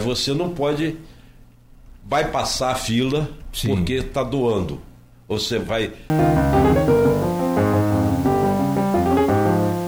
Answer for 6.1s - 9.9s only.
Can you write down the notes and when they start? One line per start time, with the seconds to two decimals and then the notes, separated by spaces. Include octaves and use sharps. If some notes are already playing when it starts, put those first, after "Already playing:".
Already playing: D#3
6.19 C#2 F4
6.36 C#2
6.53 F2 G4
6.65 G#4
6.70 D#3
6.76 C#5
6.88 G1 A#4
7.05 G1
7.22 F3
7.39 C4
7.57 G#2 G#4
7.73 G#2
7.91 F2
8.08 C#3
8.25 G1 G4
8.43 G3
8.59 C#3
8.76 G3
8.94 F2 F4
9.06 G4
9.11 C#4
9.17 G#4
9.28 G#2 G4
9.45 F3